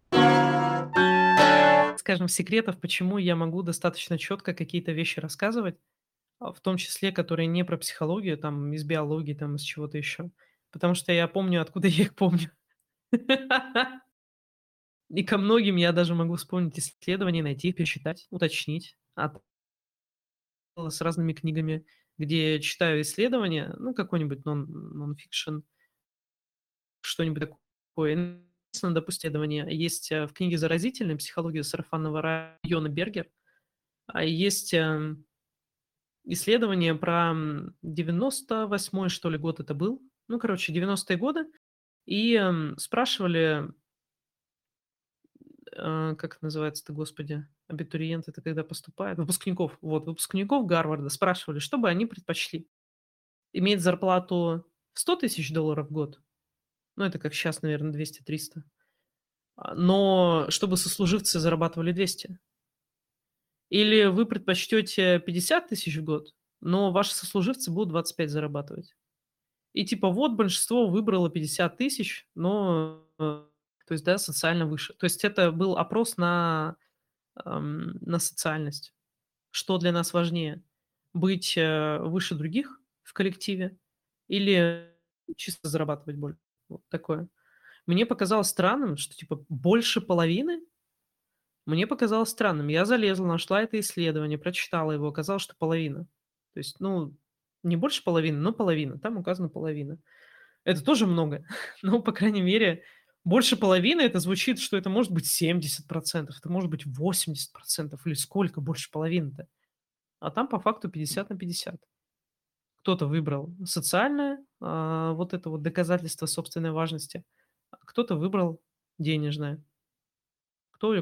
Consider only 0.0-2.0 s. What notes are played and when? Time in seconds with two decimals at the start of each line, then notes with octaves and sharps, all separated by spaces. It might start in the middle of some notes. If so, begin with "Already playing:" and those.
0.12 D3 F3 A#3 B3 E4 F#4
0.96 F#3 C#4 A5 G6
1.37 A2 D3 A3 B3 C#4 D4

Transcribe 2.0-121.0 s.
скажем, секретов, почему я могу достаточно четко какие-то вещи рассказывать, а, в том числе, которые не про психологию, там, из биологии, там, из чего-то еще. Потому что я помню, откуда я их помню. И ко многим я даже могу вспомнить исследования, найти их, пересчитать, уточнить. А с разными книгами, где читаю исследования, ну, какой-нибудь нон-фикшн, что-нибудь такое. Допустим, исследование есть э, в книге «Заразительная. Психология сарафанного района Бергер». А есть эм, исследование про 98-й, что ли, год это был. Ну, короче, 90-е годы. И эм, спрашивали э, как это называется-то, господи, абитуриенты это когда поступают, выпускников, вот, выпускников Гарварда спрашивали, что бы они предпочли. Иметь зарплату в 100 тысяч долларов в год, ну, это как сейчас, наверное, 200-300, а, но чтобы сослуживцы зарабатывали 200. Или вы предпочтете 50 тысяч в год, но ваши сослуживцы будут 25 зарабатывать. И типа вот большинство выбрало 50 тысяч, но э, то есть, да, социально выше. То есть это был опрос на, эм, на социальность. Что для нас важнее? быть, э, выше других в коллективе или чисто зарабатывать больше. Вот такое. Мне показалось странным, что типа больше половины? Мне показалось странным. Я залезла, нашла это исследование, прочитала его, оказалось, что половина. То есть, ну, не больше половины, но половина. Там указана половина. Это тоже много. Но, по крайней мере, больше половины это звучит, что это может быть 70%, это может быть 80% или сколько больше половины-то. А там по факту 50 на 50. Кто-то выбрал социальное, а, вот это вот доказательство собственной важности, а кто-то выбрал денежное. Кто,